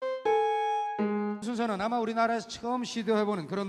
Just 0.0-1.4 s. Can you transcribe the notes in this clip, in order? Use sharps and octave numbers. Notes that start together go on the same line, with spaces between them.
C5
A4 G#5
G#3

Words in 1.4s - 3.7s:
순서는 아마 우리나라에서 처음 시도해보는 그런